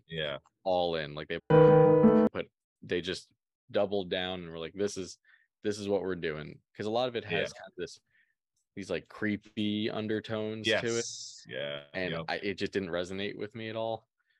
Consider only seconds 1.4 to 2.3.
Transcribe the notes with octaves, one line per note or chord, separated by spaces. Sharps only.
D#3 B4
D#3
D#3
A3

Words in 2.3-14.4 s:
put they just doubled down and were like, this is this is what we're doing. Because a lot of it has yeah. kind of this these like creepy undertones yes. to it. Yeah. And yep. I, it just didn't resonate with me at all.